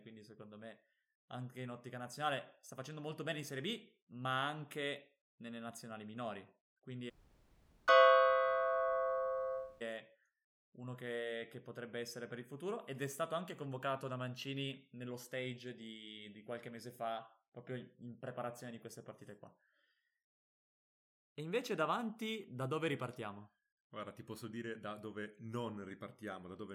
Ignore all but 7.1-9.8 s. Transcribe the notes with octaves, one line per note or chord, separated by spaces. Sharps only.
C5 E5 C#6 D#6 F#6